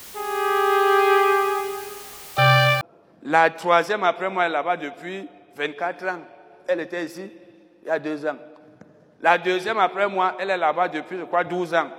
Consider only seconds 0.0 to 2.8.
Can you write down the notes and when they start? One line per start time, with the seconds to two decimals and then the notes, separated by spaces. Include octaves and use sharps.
0.17 G4 G#4
2.38 C3 D5 G5